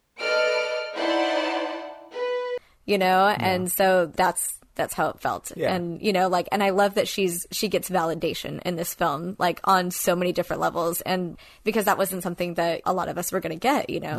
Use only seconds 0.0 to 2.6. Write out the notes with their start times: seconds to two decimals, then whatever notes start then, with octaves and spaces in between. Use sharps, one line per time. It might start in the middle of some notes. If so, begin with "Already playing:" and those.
0.18 A4 B4 D5 D#5 F6 D7
0.94 D#4 E4 C5 D5 F#5 A5
2.12 B4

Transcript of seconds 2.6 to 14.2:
you know. And so that's that's how it felt. Yeah. And you know, like, and I love that she's she gets validation in this film, like on so many different levels, and because that wasn't something that a lot of us were going to get, you know.